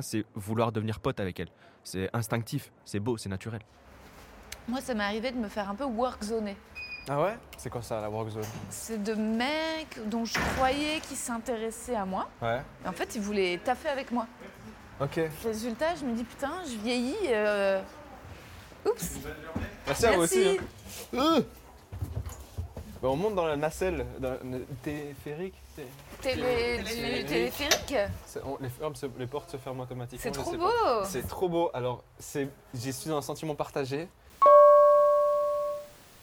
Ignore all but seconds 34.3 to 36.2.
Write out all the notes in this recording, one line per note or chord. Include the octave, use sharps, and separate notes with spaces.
D5 C#6